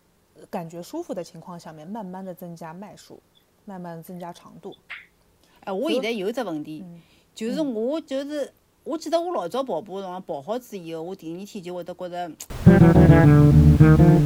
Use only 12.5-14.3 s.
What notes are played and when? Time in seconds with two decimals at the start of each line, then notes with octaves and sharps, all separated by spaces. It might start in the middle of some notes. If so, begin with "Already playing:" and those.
12.66 E1 F3 G3
12.80 E3 F#3
12.94 D#2 D3 E3 F#3
13.09 D3 E3
13.23 E1 D3
13.52 D#2 D3
13.80 D2 D#3
13.99 D#3 F3
14.08 D3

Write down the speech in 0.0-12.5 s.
感觉舒服的情况下面，慢慢的增加迈数，慢慢地增加长度。哎，我现在有一只问题，就是我就是我记得我老早跑步的辰光跑好之以后，我第二天就会得觉着，